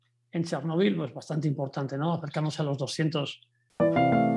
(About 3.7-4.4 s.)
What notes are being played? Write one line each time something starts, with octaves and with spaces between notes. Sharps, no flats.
E3 D5
C3 F5
A3 F5